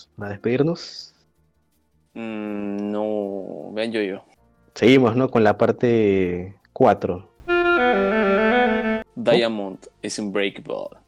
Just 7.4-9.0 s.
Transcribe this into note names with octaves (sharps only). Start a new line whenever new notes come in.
F4
F4
B3
G3
A3
G3
A3
B3
A3
A3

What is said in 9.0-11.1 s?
Diamond es unbreakable.